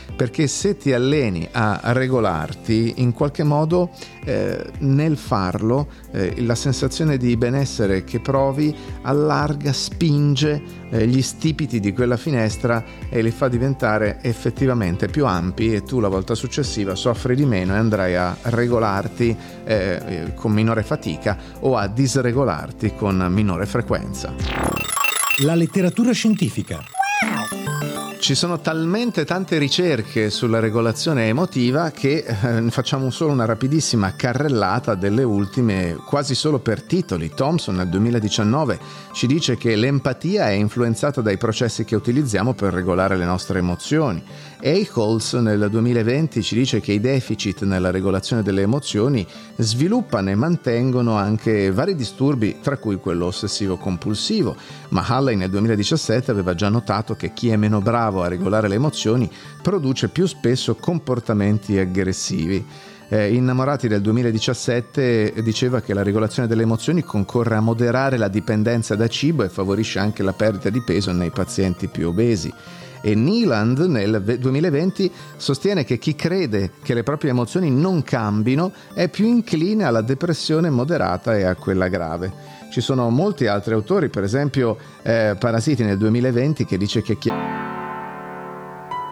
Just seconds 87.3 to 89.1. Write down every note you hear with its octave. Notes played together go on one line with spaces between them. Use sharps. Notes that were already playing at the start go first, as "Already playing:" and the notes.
Already playing: F#2 D3 A3 C4 A5
B5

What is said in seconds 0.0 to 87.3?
perché se ti alleni a regolarti, in qualche modo eh, nel farlo eh, la sensazione di benessere che provi allarga, spinge gli stipiti di quella finestra e li fa diventare effettivamente più ampi e tu la volta successiva soffri di meno e andrai a regolarti eh, con minore fatica o a disregolarti con minore frequenza. La letteratura scientifica. Ci sono talmente tante ricerche sulla regolazione emotiva che eh, facciamo solo una rapidissima carrellata delle ultime, quasi solo per titoli. Thompson nel 2019 ci dice che l'empatia è influenzata dai processi che utilizziamo per regolare le nostre emozioni. Eichholz nel 2020 ci dice che i deficit nella regolazione delle emozioni sviluppano e mantengono anche vari disturbi, tra cui quello ossessivo-compulsivo, ma Halley nel 2017 aveva già notato che chi è meno bravo a regolare le emozioni produce più spesso comportamenti aggressivi. Eh, Innamorati del 2017 diceva che la regolazione delle emozioni concorre a moderare la dipendenza da cibo e favorisce anche la perdita di peso nei pazienti più obesi e Neeland nel 2020 sostiene che chi crede che le proprie emozioni non cambino è più incline alla depressione moderata e a quella grave. Ci sono molti altri autori, per esempio eh, Parasiti nel 2020 che dice che chi